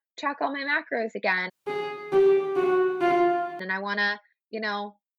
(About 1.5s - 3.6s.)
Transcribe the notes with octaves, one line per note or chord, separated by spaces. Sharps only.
G#4
G4
F#4
F4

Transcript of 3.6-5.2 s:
And I want to, you know,